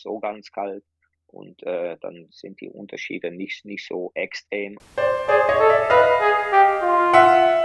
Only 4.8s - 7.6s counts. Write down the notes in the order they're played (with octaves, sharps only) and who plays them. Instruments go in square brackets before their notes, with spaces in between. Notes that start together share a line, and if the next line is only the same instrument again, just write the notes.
[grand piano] C5 D5
[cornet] G#4 [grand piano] C5 D5
[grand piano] C#5 D#5
[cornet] A4
[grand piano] D5 E5
[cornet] B4 [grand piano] D#5 F5
[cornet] G#4
G4
F4
[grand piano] E5 F#5